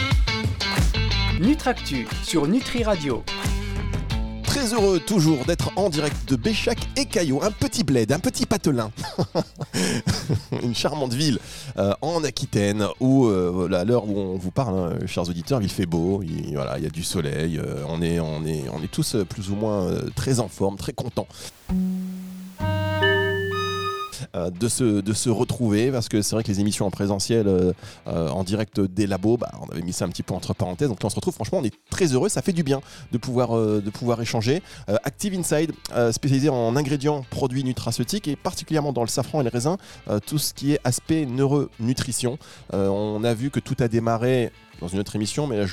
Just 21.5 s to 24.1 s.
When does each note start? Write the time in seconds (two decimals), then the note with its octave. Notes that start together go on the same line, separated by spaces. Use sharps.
21.69 F#3
22.60 G2 F3 D#4
23.01 G4 A6 F#7
23.53 D#6